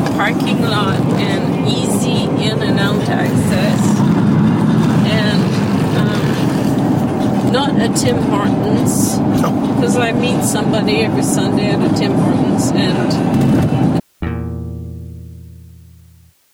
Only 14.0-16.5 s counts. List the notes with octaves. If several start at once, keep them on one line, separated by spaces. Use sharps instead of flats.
E2 A#2